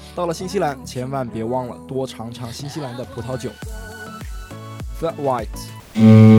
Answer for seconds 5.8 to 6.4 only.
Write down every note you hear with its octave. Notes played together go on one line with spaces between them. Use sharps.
A2